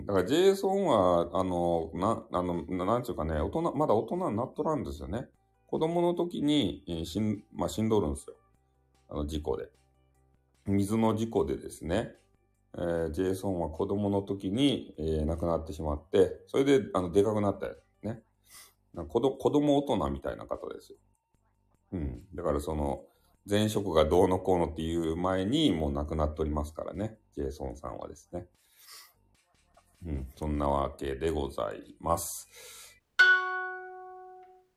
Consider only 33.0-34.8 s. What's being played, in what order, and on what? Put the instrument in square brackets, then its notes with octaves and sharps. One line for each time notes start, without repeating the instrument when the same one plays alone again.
[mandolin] F#4 F#6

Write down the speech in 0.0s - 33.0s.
だから、ジェイソンは、あの、な、あの、なんちゅうかね、大人、まだ大人になっとらんですよね。子供の時に、えー死ん、まあ、死んどるんですよ。あの、事故で。水の事故でですね、えージェイソンは子供の時に、えー亡くなってしまって、それで、あの、でかくなったよね。なんか子ど子供大人みたいな方ですよ。うん。だからその、前職がどうのこうのっていう前にもう亡くなっておりますからね。ジェイソンさんはですね。うん。そんなわけでございます。